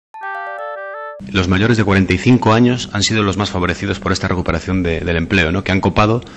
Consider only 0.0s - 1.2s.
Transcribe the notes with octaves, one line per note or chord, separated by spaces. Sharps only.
A5
G4 G5
F5
D5
A4 D5
G4
A4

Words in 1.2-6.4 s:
los mayores de 45 años han sido los más favorecidos por esta recuperación de, del empleo, ¿no? que han copado